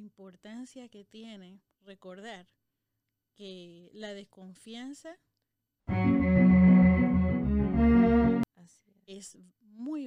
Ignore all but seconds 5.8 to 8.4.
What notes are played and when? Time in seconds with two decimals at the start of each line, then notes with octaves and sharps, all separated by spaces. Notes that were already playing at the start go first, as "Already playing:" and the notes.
5.89 G#2 F#3
6.04 E3 A#3 C#4
6.19 E2 F#3
6.35 C#3 E3 B3
6.50 E2
6.66 C#3 E3 B3
6.82 E2
6.97 C#3 E3 B3
7.12 E2 F#3
7.28 C#3 E3 B3
7.43 C#2 G#3
7.59 C#3 F#3
7.74 C#2 A#3
7.90 C#3 F#3
8.06 C#2
8.21 C#3 F#3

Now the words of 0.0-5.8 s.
importancia que tiene recordar que la desconfianza